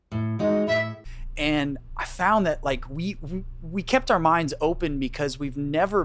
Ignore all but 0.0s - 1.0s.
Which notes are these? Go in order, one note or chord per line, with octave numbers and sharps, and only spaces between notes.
A2
G#3 D#4 F#4
A2 E5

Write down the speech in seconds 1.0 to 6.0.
and I found that like we, we we kept our minds open because we've never